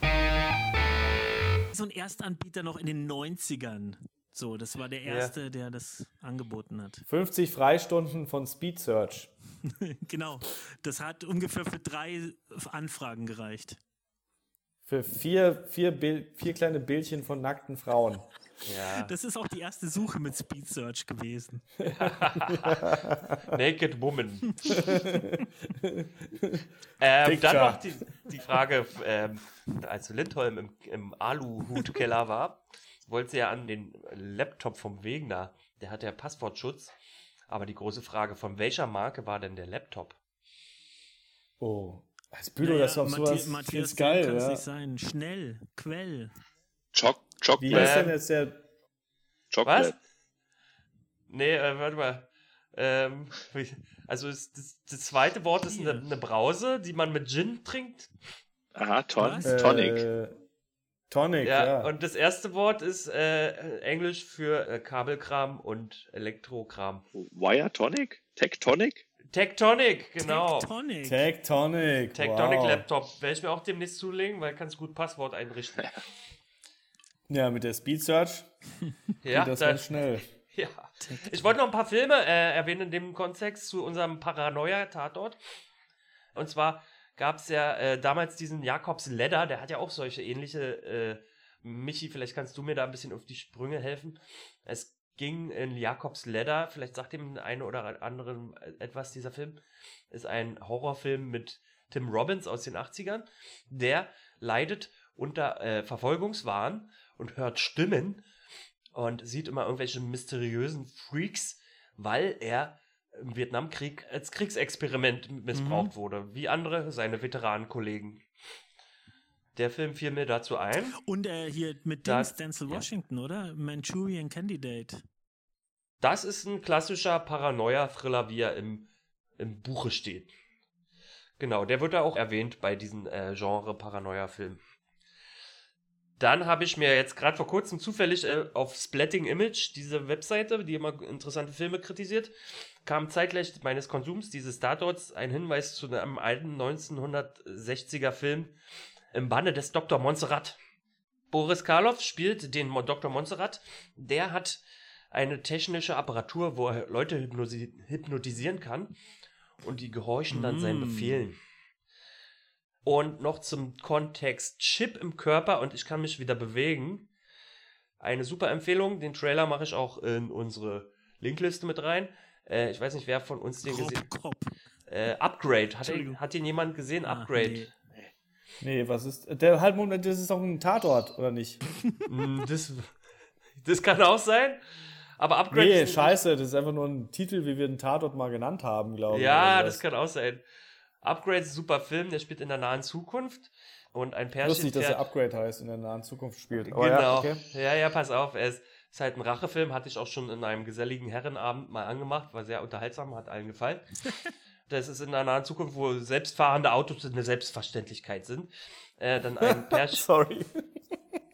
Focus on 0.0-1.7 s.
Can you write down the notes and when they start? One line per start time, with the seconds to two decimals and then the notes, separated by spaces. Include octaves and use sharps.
0.03 G#1 D#3 D#4
0.51 A2 G5 G#5
0.74 D2 A4 B4
1.41 F#2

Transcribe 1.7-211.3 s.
so ein Erstanbieter noch in den 90ern. So, das war der erste, der das angeboten hat. 50 Freistunden von Speed Search. genau. Das hat ungefähr für drei Anfragen gereicht. Für vier, vier, Bil vier kleine Bildchen von nackten Frauen. Ja. Das ist auch die erste Suche mit Speed Search gewesen. Naked Woman. ähm, dann noch die, die Frage, ähm, als Lindholm im, im Aluhutkeller war, wollte sie ja an den Laptop vom Wegner. Der hat ja Passwortschutz. Aber die große Frage, von welcher Marke war denn der Laptop? Oh. Als Bülow, Naja, das ist auf Matthias, sowas Matthias geil, kann es ja. nicht sein. Schnell, Quell. Choc Wie Chocolate. heißt denn jetzt der Chocolate. Nee, äh, warte mal. Ähm, wie- also ist das, das zweite Wort ist eine, eine Brause, die man mit Gin trinkt. Aha, Ton Was? Tonic. Äh, Tonic, Ja, ja. und das erste Wort ist äh, Englisch für äh, Kabelkram und Elektrokram. Wire Tonic? Tectonic? Tectonic, genau. Tectonic. Tectonic. Tectonic wow. Laptop. Werde ich mir auch demnächst zulegen, weil kannst gut Passwort einrichten. Ja, mit der Speed Search ja, geht das da, ganz schnell. ja. Ich wollte noch ein paar Filme äh, erwähnen in dem Kontext zu unserem Paranoia-Tatort. Und zwar gab es ja äh, damals diesen Jakobs Ledder, der hat ja auch solche ähnliche. Äh, Michi, vielleicht kannst du mir da ein bisschen auf die Sprünge helfen. Es ging in Jakobs Ledder, vielleicht sagt dem eine oder andere etwas, dieser Film, ist ein Horrorfilm mit Tim Robbins aus den 80ern. Der leidet unter äh, Verfolgungswahn und hört Stimmen und sieht immer irgendwelche mysteriösen Freaks, weil er im Vietnamkrieg als Kriegsexperiment missbraucht wurde, wie andere seine Veteranenkollegen. Der Film fiel mir dazu ein. Und äh, hier mit Da- Dings, Denzel ja. Washington, oder? Manchurian Candidate. Das ist ein klassischer Paranoia-Thriller, wie er im, im Buche steht. Genau, der wird da auch erwähnt bei diesen äh, Genre-Paranoia-Filmen. Dann habe ich mir jetzt gerade vor kurzem zufällig äh, auf Splatting Image, diese Webseite, die immer interessante Filme kritisiert, kam zeitgleich meines Konsums dieses Tatorts ein Hinweis zu einem alten 1960er Film im Banne des Dr. Montserrat. Boris Karloff spielt den Dr. Montserrat. Der hat eine technische Apparatur, wo er Leute hypnotisieren kann und die gehorchen dann seinen Mm. Befehlen. Und noch zum Kontext Chip im Körper und ich kann mich wieder bewegen. Eine super Empfehlung. Den Trailer mache ich auch in unsere Linkliste mit rein. Äh, ich weiß nicht, wer von uns den gesehen Robocop. äh, Upgrade. Hat, den, hat den jemand gesehen? Ah, Upgrade. nee. Nee, was ist. Der halt Moment, das ist doch ein Tatort, oder nicht? Mm, das, das kann auch sein. Aber Upgrade Nee, scheiße, das ist einfach nur ein Titel, wie wir den Tatort mal genannt haben, glaube ich. Ja, das kann auch sein. Upgrade ist ein super Film, der spielt in der nahen Zukunft. Und ein Pärchen Lustig, dass er Upgrade heißt in der nahen Zukunft spielt. Genau. Aber ja, okay. ja, ja, pass auf. Er ist, ist halt ein Rachefilm, hatte ich auch schon in einem geselligen Herrenabend mal angemacht, war sehr unterhaltsam, hat allen gefallen. Das ist in der nahen Zukunft, wo selbstfahrende Autos eine Selbstverständlichkeit sind. Äh, dann ein Pärchen. Sorry.